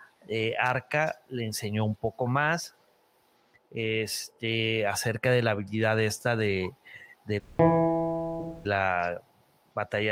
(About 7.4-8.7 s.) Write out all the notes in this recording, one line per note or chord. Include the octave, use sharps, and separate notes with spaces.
E3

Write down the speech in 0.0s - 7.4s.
eh, Arca le enseñó un poco más este, acerca de la habilidad esta de, de